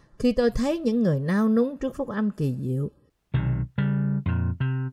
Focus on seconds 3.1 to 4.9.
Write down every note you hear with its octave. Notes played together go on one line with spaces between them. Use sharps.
B1 C3 D#3
C#3 G3
F2 A#2
C3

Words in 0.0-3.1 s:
khi tôi thấy những người nao núng trước phúc âm kỳ diệu,